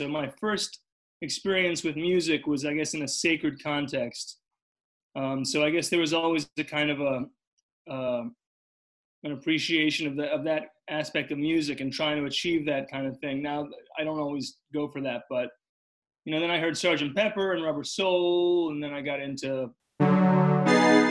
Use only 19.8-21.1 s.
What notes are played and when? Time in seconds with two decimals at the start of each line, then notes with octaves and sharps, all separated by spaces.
20.00 D3 F#3
20.65 B3 D#4 G#4 A6 C7